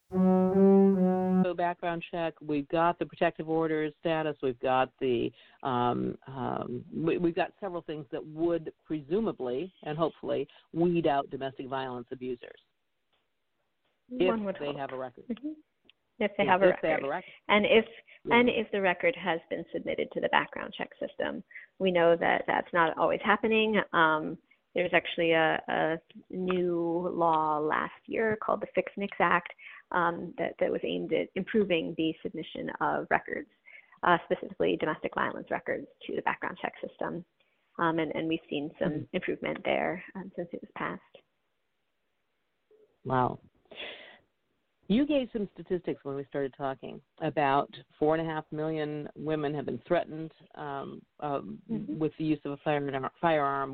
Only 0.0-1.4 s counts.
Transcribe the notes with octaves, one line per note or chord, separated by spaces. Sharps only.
F#3
G3
F#3